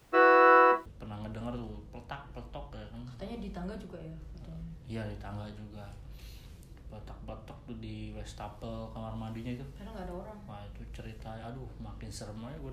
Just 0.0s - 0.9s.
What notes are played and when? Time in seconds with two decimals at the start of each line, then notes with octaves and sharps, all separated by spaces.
0.13 E4 F#4 B4 E6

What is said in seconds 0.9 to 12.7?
pernah ngedengar tuh peletak peletok ya kan. Katanya di tangga juga ya iya di tangga juga. Peletak peletok tuh di wastafel kamar mandinya itu. Karena gak ada orang. Wah itu cerita aduh makin serem aja gue